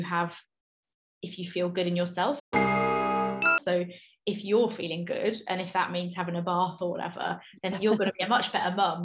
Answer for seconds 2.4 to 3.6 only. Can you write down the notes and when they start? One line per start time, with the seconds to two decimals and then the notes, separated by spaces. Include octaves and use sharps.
2.53 C2 G#4 G#5 C7
3.42 E4 F6 E7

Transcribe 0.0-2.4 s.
have if you feel good in yourself.